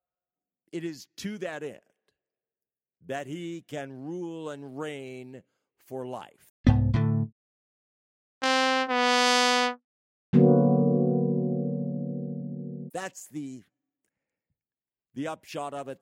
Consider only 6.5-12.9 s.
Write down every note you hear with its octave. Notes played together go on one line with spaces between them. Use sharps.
C2 G#2 B3
A2 D3 A3
C4
B3
D3 F#3 A#3 B3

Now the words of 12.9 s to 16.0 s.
That's the the upshot of it.